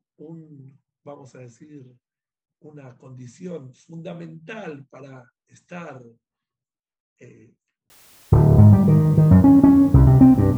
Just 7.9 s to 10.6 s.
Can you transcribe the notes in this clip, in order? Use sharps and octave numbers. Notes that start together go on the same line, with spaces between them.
D1
G#2
G3
D#3
D#3
F#2
C#4
C#4
C2
C3
C4
G2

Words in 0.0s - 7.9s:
un, vamos a decir, una condición fundamental para estar eh,